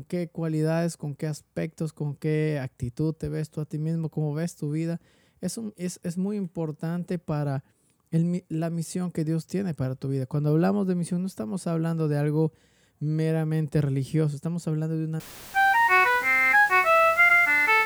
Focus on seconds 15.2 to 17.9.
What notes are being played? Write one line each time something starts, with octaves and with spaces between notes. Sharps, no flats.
G5
A#5
F#4
B4
C4
G#5
F#4
E5
F5
F5
D4
A4